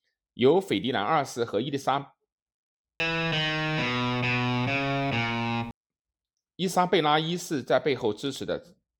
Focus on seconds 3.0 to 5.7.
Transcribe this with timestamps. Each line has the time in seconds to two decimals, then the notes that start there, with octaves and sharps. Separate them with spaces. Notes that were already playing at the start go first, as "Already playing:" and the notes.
Already playing: E3
3.33 D#3
3.78 B2
4.23 B2
4.67 C#3
5.12 A#2